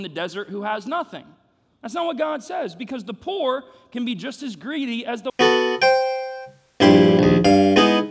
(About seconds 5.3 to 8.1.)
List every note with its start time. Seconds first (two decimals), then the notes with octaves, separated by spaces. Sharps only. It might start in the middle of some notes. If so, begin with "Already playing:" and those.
5.39 B3 F#4 A4
5.82 C5 G5
6.80 A#1 G2 E4 G4 C6
7.19 A#1 D#2
7.45 G2 F5
7.76 G#3 B3 D#4 E4